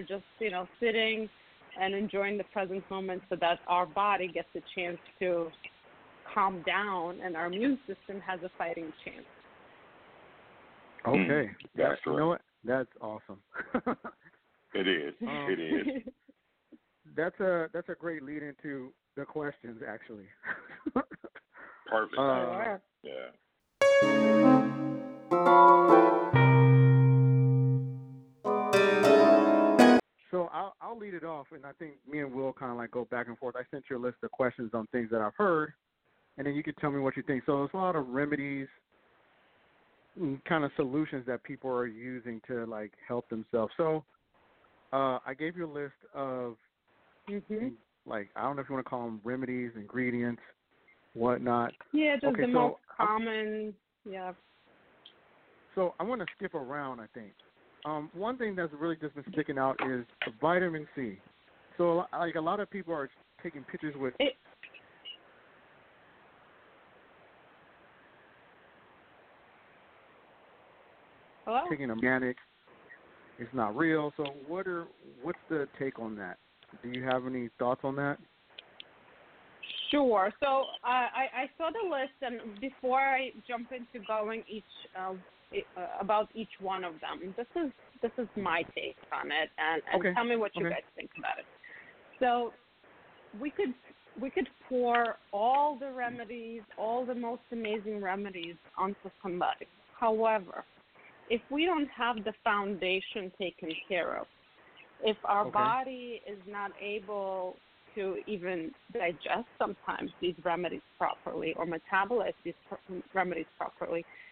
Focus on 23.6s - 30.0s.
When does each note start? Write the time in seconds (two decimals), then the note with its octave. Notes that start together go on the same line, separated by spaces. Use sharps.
23.81 C#5
24.02 C#3 A3 D#4
24.43 C4
25.31 F3 E6
25.46 C#5 F5 A5 B5
25.68 C#5
25.88 E4 A4 B4 G5
26.33 C3 A#4
28.44 G#3 B3 D5
28.73 G3 D#4
29.03 A3 C#4 D#4 G#4 A4
29.18 G#3 E4 G#4
29.79 B3 F4 A#4 D#5 F#5 G#5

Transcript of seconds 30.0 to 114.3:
So I'll I'll lead it off, and I think me and Will kind of like go back and forth. I sent you a list of questions on things that I've heard, and then you can tell me what you think. So there's a lot of remedies, kind of solutions that people are using to like help themselves. So uh, I gave you a list of Mhm. like I don't know if you want to call them remedies, ingredients, whatnot. Yeah, just Okay, the so most I'm- common. Yeah. So I want to skip around. I think um, one thing that's really just been sticking out is vitamin C. So like a lot of people are taking pictures with It, Hello. taking organic. It's not real. So what are what's the take on that? Do you have any thoughts on that? Sure. So uh, I, I saw the list, and before I jump into going each uh, Uh, about each one of them, this is this is my take on it, and, and Okay. tell me what you Okay. guys think about it. So we could we could pour all the remedies, all the most amazing remedies onto somebody. However, if we don't have the foundation taken care of, if our Okay. body is not able to even digest sometimes these remedies properly or metabolize these remedies properly,